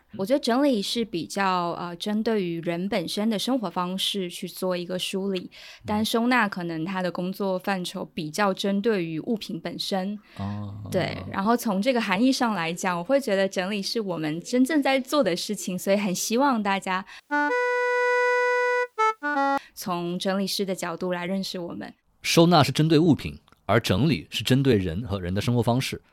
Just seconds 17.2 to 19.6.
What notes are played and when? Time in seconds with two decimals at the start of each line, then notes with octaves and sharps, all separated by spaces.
17.31 D4
17.49 B4
18.99 A4
19.23 D4
19.35 C#4